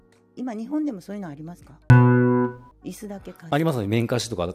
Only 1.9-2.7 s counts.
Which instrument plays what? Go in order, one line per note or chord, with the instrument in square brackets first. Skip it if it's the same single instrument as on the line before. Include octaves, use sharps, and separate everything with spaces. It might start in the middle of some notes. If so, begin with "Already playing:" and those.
Already playing: [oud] B2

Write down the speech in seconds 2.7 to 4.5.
椅子だけ貸しありますね。面貸しとか。